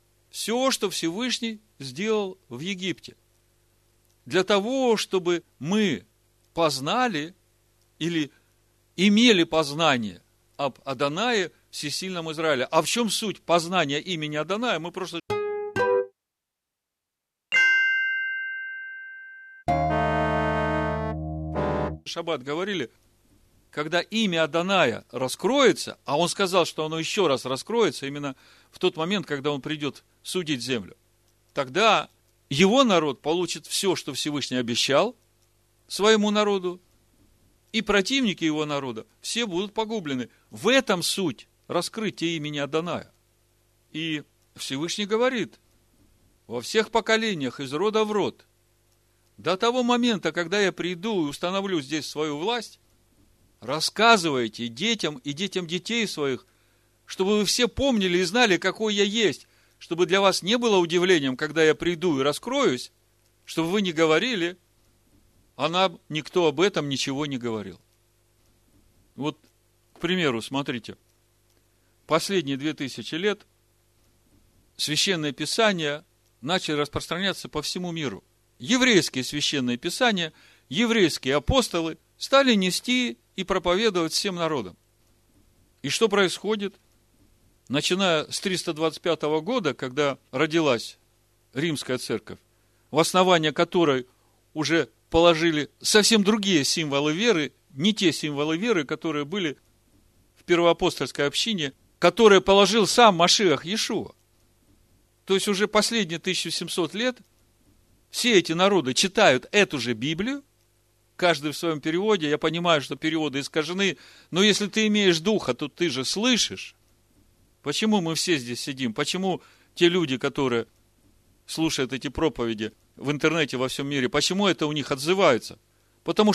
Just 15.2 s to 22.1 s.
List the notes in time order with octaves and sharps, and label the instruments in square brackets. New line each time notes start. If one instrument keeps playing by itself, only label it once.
[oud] G#4
G4 B4
[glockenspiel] G6 C7 F7
[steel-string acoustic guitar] D#2 F5 [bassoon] C#4
[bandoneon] A3 [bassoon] D#4
[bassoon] B2 [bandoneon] D3 G3 G#3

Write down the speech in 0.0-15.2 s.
все, что Всевышний сделал в Египте. Для того, чтобы мы познали или имели познание об Адонае, всесильном Израиле. А в чем суть познания имени Адоная? Мы прошлый